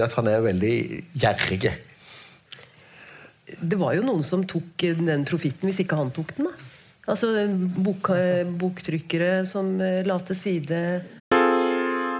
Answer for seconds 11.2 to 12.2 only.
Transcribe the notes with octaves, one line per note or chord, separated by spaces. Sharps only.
C4 F4 G#4 A4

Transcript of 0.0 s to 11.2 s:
at han er veldig gjerrig? Det var jo noen som tok den profitten hvis ikke han tok den. da. Altså bok, Boktrykkere som eh, la til side